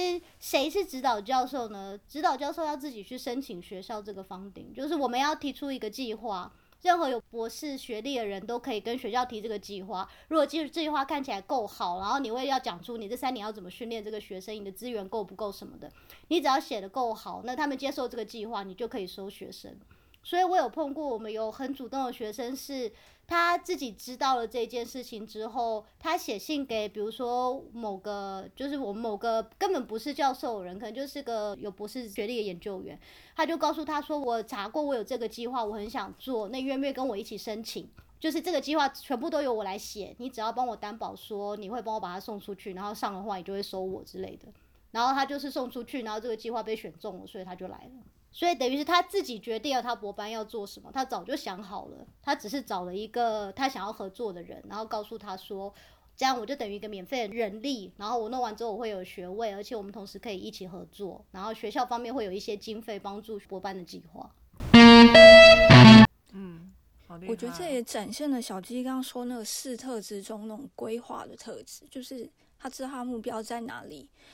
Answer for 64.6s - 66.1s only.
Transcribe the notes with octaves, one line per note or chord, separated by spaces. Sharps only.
A#3
E5
D2 B2
A3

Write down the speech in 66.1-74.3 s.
嗯，好。我觉得这也展现了小鸡刚刚说那个四特质中那种规划的特质，就是他知道他目标在哪里，